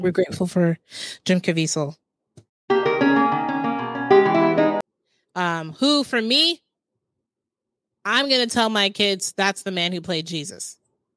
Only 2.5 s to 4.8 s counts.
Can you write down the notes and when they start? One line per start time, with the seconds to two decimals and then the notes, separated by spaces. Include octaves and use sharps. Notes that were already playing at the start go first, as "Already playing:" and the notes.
2.70 A#3 G4
2.85 D#3 A#4
3.01 C#4 G#4
3.16 A#3
3.32 D#3
3.48 C#4
3.64 A#3
3.79 B2
3.95 C#4
4.10 G#3 G4
4.25 E3
4.34 E4
4.41 B3
4.57 G#3 D#4